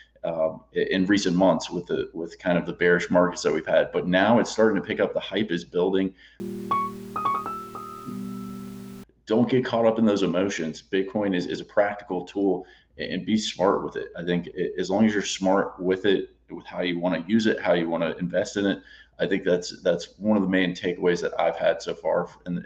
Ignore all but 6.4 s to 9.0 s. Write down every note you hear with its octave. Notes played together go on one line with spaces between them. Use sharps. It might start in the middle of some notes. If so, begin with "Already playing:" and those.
Already playing: A#2 G3
C#6
D#6
C#6
D#6
E6
D#6
B2 G3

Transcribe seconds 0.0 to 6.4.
um, in recent months with the with kind of the bearish markets that we've had. But now it's starting to pick up. The hype is building